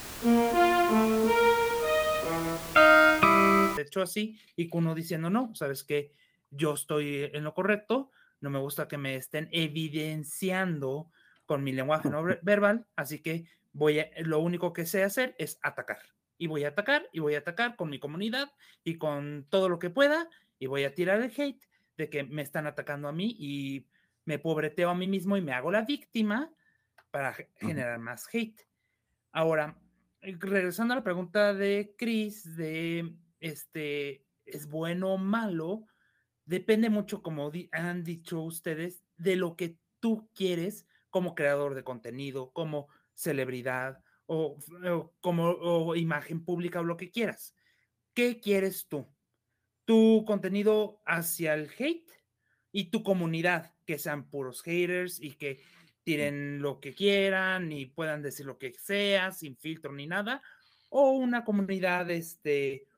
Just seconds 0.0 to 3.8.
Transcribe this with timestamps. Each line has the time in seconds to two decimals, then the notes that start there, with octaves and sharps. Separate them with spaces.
0.23 A#3
0.55 F4
0.93 A3
1.26 A#4
1.84 D#5
2.26 E3
2.76 D#4 F5
3.23 G3 E4 D6 D#6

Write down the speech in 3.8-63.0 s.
hecho así, y uno diciendo, no, sabes que yo estoy en lo correcto, no me gusta que me estén evidenciando con mi lenguaje no verbal, así que voy a, lo único que sé hacer es atacar. Y voy a atacar y voy a atacar con mi comunidad y con todo lo que pueda y voy a tirar el hate de que me están atacando a mí y me pobreteo a mí mismo y me hago la víctima para generar más hate. Ahora, regresando a la pregunta de Chris de este es bueno o malo, depende mucho, como han dicho ustedes, de lo que tú quieres como creador de contenido, como celebridad o, como imagen pública o lo que quieras. ¿Qué quieres tú? ¿Tu contenido hacia el hate y tu comunidad, que sean puros haters y que tiren lo que quieran y puedan decir lo que sea sin filtro ni nada? ¿O una comunidad este,